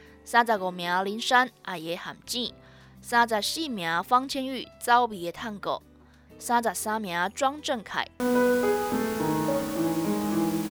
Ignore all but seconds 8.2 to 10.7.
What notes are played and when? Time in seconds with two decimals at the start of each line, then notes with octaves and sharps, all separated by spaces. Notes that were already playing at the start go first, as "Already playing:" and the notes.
Already playing: B3
8.35 B4
8.63 G#4
8.92 A3
9.20 D#3
9.48 C#4
9.76 E3
10.05 G#3
10.32 E3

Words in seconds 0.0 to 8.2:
三十五名林珊《爱的陷阱》，三十四名方千玉《走味的探戈》，三十三名庄正凯